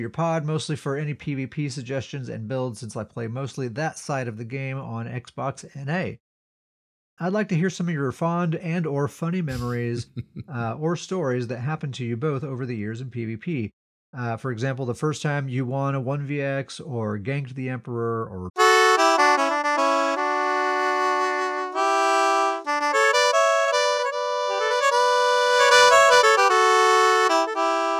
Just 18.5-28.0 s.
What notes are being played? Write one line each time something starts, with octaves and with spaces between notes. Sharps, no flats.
F#4 A4
E4 G4
D4 F#4
C#4 E4
D4
D4
C#4 E4
D4 F#4
E4 G4
D4
D4
A4 C#5
B4 D5
C#5 E5
E5
B4 D5
B4
C#5
B4 D5
G4
A4
B4
C#5
B4 D5
C#5
B4 D5
C#5 E5
B4 D5
A4 C#5
G4 B4
F#4 A4
E4 G4
A4
E4 G4